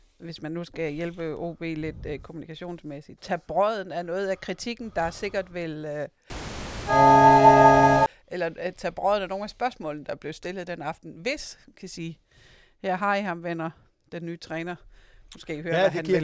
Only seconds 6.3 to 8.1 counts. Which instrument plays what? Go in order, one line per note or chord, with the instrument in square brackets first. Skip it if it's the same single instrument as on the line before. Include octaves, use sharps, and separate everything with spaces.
[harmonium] C#3 G#4 G#5 [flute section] D#5 E5 A5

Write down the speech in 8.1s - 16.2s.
eller øh, tage brøden af nogle af spørgsmålene, der blev stillet den aften. Hvis, kan sige, her har I ham, venner, den nye træner. Måske høre, ja, det han giver vil.